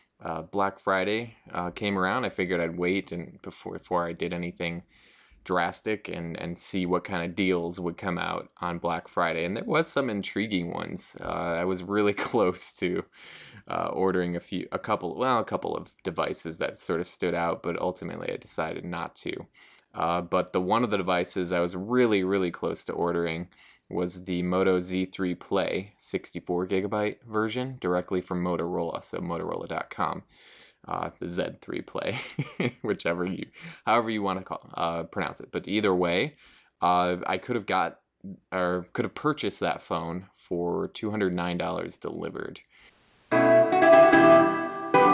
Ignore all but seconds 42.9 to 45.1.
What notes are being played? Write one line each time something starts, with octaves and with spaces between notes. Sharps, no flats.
B2 A3 C#4 E4
F#4
E4 G4
E4 G4
F#4
E2 B2 G3 E4 G4
F#3 B3 D4 G4 B4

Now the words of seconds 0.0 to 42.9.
uh, Black Friday uh, came around. I figured I'd wait and before before I did anything drastic and, and see what kind of deals would come out on Black Friday. And there was some intriguing ones. Uh, I was really close to uh, ordering a few, a couple, well, a couple of devices that sort of stood out, but ultimately I decided not to. Uh, but the one of the devices I was really, really close to ordering was the Moto Z3 Play 64 gigabyte version directly from Motorola, so Motorola.com uh, the Z3 play, whichever you, however you want to call, uh, pronounce it. But either way, uh, I could have got or could have purchased that phone for $209 delivered.